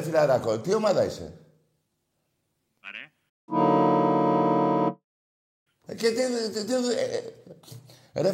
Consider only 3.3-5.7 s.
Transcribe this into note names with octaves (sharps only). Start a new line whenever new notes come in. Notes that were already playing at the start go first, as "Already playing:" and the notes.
D3 F#3 A#3 D#4 E4